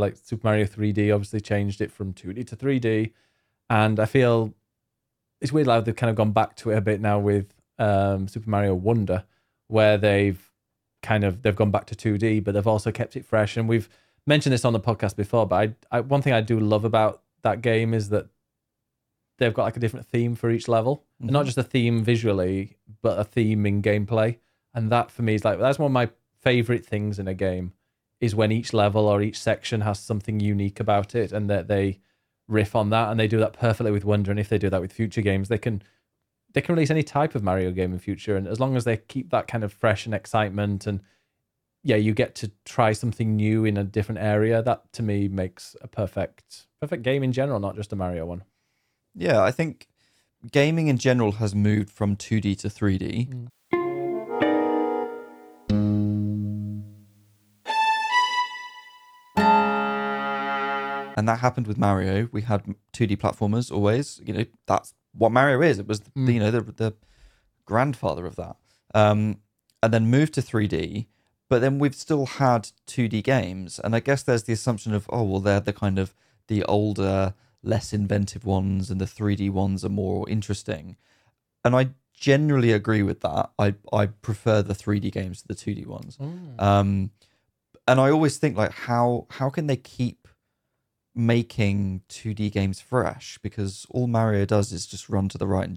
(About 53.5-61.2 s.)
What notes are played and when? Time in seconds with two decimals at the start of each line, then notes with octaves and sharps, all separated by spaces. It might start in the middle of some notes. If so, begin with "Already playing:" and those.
53.73 C#3 F4
54.08 A3
54.28 B3 G#4 A#4
54.42 D#4 D5
55.70 G#2
57.69 A5
58.12 B5
59.37 C#3 G#3 A5 A#5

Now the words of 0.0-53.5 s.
like super mario 3d obviously changed it from 2d to 3d and i feel it's weird how they've kind of gone back to it a bit now with um super mario wonder where they've kind of they've gone back to 2d but they've also kept it fresh and we've mentioned this on the podcast before but i, I one thing i do love about that game is that they've got like a different theme for each level. And not Mhm. just a theme visually but a theme in gameplay. And that for me is like that's one of my favorite things in a game is when each level or each section has something unique about it and that they riff on that. And they do that perfectly with wonder. And if they do that with future games they can they can release any type of mario game in future. And as long as they keep that kind of fresh and excitement and yeah you get to try something new in a different area that to me makes a perfect perfect game in general not just a mario one Yeah, I think gaming in general has moved from 2D to 3D, Mm.